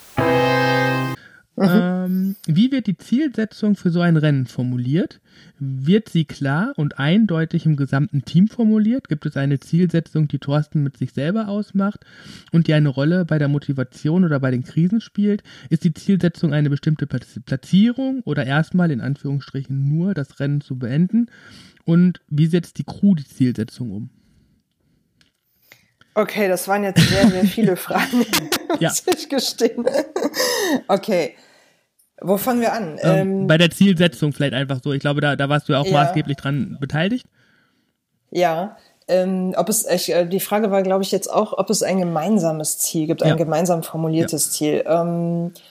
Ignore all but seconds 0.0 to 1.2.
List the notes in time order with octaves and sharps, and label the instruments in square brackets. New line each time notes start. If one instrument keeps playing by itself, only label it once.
[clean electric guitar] C3 E3 [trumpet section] D#4 C5 G#5 [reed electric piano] E4 B4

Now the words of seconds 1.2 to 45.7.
Mhm. Ähm, wie wird die Zielsetzung für so ein Rennen formuliert? Wird sie klar und eindeutig im gesamten Team formuliert? Gibt es eine Zielsetzung, die Thorsten mit sich selber ausmacht und die eine Rolle bei der Motivation oder bei den Krisen spielt? Ist die Zielsetzung eine bestimmte Platzierung oder erstmal in Anführungsstrichen nur das Rennen zu beenden? Und wie setzt die Crew die Zielsetzung um? Okay, das waren jetzt sehr, sehr viele Fragen, ja. muss ich gestehen. Okay. Wo fangen wir an? Ähm, ähm, bei der Zielsetzung vielleicht einfach so. Ich glaube, da, da warst du auch ja. maßgeblich dran beteiligt. Ja. Ähm, ob es, ich, äh, die Frage war, glaube ich, jetzt auch, ob es ein gemeinsames Ziel gibt, ein ja. gemeinsam formuliertes. Ziel. Ähm,